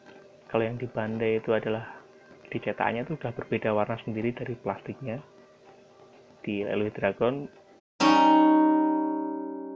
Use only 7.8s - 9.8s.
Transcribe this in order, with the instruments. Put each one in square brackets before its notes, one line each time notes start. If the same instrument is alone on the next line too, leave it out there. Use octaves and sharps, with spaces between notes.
[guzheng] G3 C#4 D#4